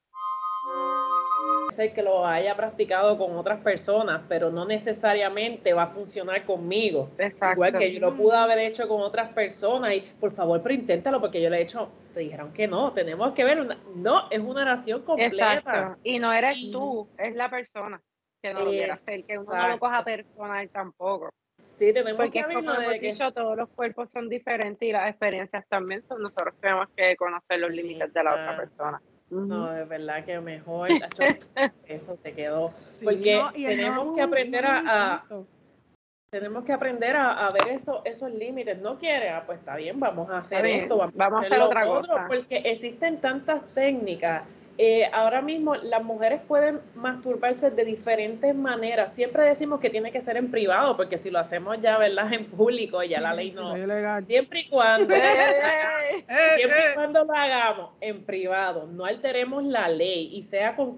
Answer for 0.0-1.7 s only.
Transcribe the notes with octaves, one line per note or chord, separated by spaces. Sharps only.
C6 D#6
C6 D#6
C#4 F#4 C5 C6 D#6
D#4 A4 C#5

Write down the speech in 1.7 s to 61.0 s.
ser que lo haya practicado con otras personas, pero no necesariamente va a funcionar conmigo. Igual que yo lo pude haber hecho con otras personas y por favor, pero inténtalo porque yo le he hecho, te dijeron que no, tenemos que ver, una, no, es una oración completa. Exacto. Y no eres tú, es la persona que no lo quiera hacer, que uno no lo coja personal tampoco. Sí, tenemos Porque que como hemos dicho, todos los cuerpos son diferentes y las experiencias también son. Nosotros tenemos que conocer los límites de la otra persona. No, de verdad que mejor eso te quedó. Porque tenemos que aprender a, tenemos que aprender a, ver eso, esos límites. No quiere, ah, pues está bien, vamos a hacer esto, vamos, a hacer, otra cosa. Porque existen tantas técnicas eh, ahora mismo las mujeres pueden masturbarse de diferentes maneras. Siempre decimos que tiene que ser en privado, porque si lo hacemos ya, ¿verdad? En público, ya la ley no. Siempre y cuando, siempre y cuando lo hagamos en privado, no alteremos la ley y sea con